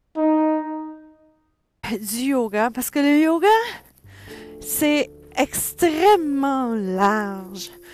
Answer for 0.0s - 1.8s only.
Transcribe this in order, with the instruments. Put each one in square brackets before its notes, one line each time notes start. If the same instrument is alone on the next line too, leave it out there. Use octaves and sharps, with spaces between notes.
[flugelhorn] D#4